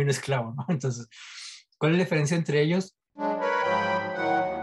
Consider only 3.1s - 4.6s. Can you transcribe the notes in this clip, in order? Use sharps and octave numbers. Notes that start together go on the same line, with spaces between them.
F#3 G#3 D4
A#4 B4 C#5 B5
G#2 F3 F#3 G5 B5
A2 D#3 F#3 F#5
D#2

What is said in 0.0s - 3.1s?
y un esclavo, ¿no? Entonces, ¿cuál es la diferencia entre ellos?